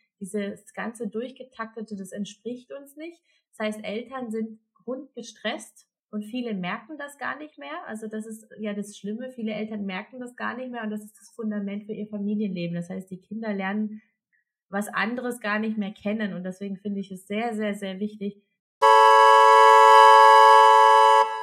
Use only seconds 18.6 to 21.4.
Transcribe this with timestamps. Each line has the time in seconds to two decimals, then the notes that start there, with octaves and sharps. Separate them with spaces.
18.82 A4 C#5 B5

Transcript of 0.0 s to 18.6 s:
Dieses ganze Durchgetaktete, das entspricht uns nicht. Das heißt, Eltern sind grundgestresst und viele merken das gar nicht mehr. Also das ist ja das Schlimme. Viele Eltern merken das gar nicht mehr und das ist das Fundament für ihr Familienleben. Das heißt, die Kinder lernen was anderes gar nicht mehr kennen und deswegen finde ich es sehr, sehr, sehr wichtig,